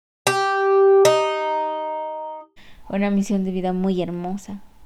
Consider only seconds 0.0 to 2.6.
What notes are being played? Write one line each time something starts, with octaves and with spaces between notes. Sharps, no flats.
G4
D#4